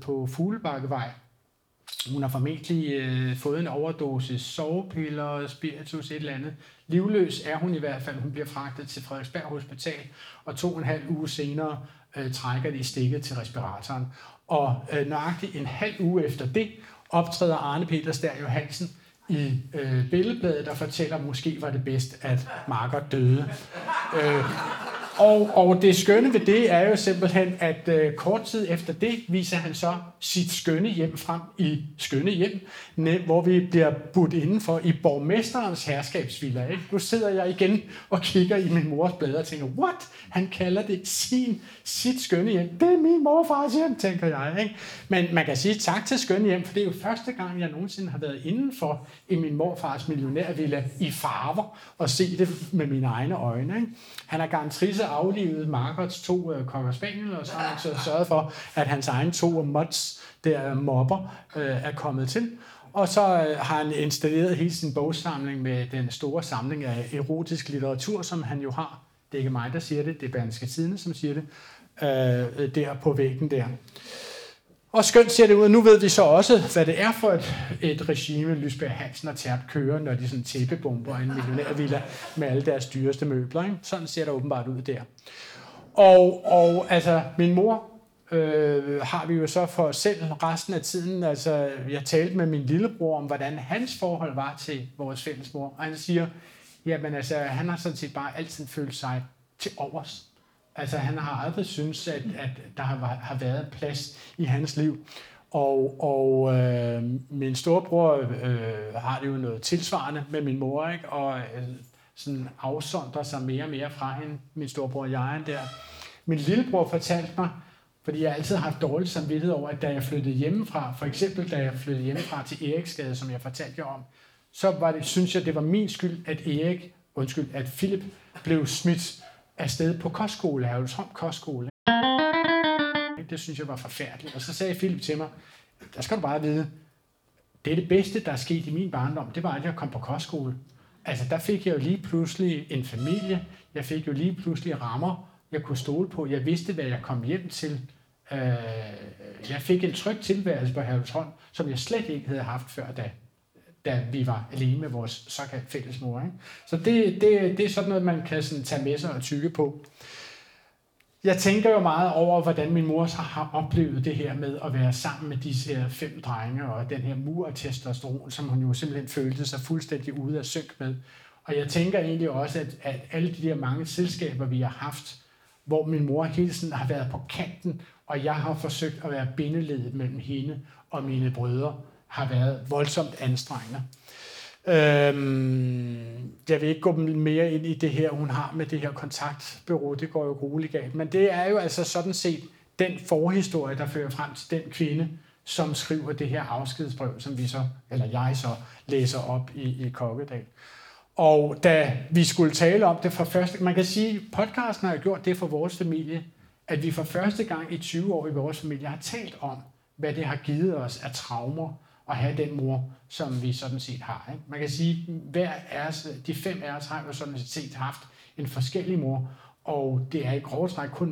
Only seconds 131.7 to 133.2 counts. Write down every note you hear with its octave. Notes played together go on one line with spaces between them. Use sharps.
A#3
C4
D#4
E4
D#4
E4
D#4
D4
D4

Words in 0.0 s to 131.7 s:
på Fuglebakkevej hun har formentlig øh, fået en overdosis sovepiller, spiritus, et eller andet. Livløs er hun i hvert fald. Hun bliver fragtet til Frederiksberg Hospital, og to og en halv uge senere øh, trækker de stikket til respiratoren. Og øh, nøjagtigt en halv uge efter det optræder Arne Peter Stær Johansen i øh, billedbladet, der fortæller, at måske var det bedst, at Marker døde. Øh, og, og det skønne ved det er jo simpelthen, at øh, kort tid efter det viser han så sit skønne hjem frem i skønne hjem, hvor vi bliver budt indenfor i borgmesterens herskabsvilla. Ikke? Nu sidder jeg igen og kigger i min mors blade og tænker, what? Han kalder det sin, sit skønne hjem. Det er min morfars hjem, tænker jeg. Ikke? Men man kan sige tak til skønne hjem, for det er jo første gang, jeg nogensinde har været indenfor i min morfars millionærvilla i farver og se det med mine egne øjne. Ikke? Han er garanteret aflivet Margarets to øh, kokker spaniel, og så har han så sørget for, at hans egen to mods, der mobber, øh, er kommet til. Og så øh, har han installeret hele sin bogsamling med den store samling af erotisk litteratur, som han jo har. Det er ikke mig, der siger det, det er Berlingske Tidene, som siger det, øh, øh, der på væggen der. Og skønt ser det ud, nu ved vi så også, hvad det er for et, et regime, Lysberg Hansen og Terp kører, når de sådan tæppebomber en millionærvilla med alle deres dyreste møbler. Ikke? Sådan ser det åbenbart ud der. Og, og altså, min mor øh, har vi jo så for os selv resten af tiden. Altså, jeg talte med min lillebror om, hvordan hans forhold var til vores fælles mor. Og han siger, jamen altså, han har sådan set bare altid følt sig til overs Altså han har aldrig syntes, at, at der har, har været plads i hans liv. Og, og øh, min storebror øh, har det jo noget tilsvarende med min mor, ikke? og øh, sådan afsondrer sig mere og mere fra hende, min storebror jeg der. Min lillebror fortalte mig, fordi jeg altid har haft dårlig samvittighed over, at da jeg flyttede hjemmefra, for eksempel da jeg flyttede hjemmefra til Eriksgade, som jeg fortalte jer om, så var det, synes jeg, det var min skyld, at Erik, undskyld, at Philip blev smidt afsted på kostskole, Herlevsholm Kostskole.